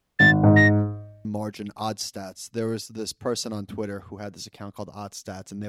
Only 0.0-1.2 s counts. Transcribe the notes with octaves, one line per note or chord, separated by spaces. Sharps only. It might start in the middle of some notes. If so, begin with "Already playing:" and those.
G#1 A6
G#2
A#6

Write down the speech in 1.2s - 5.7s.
margin odd stats. There was this person on Twitter who had this account called Odd Stats, and they